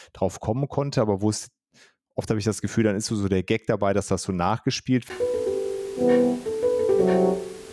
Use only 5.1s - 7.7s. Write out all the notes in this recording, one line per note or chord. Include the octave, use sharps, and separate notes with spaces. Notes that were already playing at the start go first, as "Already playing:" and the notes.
Already playing: F#4
B4
A4
G4
C2 C3 E3 B3
A4
B4
A4
G4
C2 C3 F#3 A4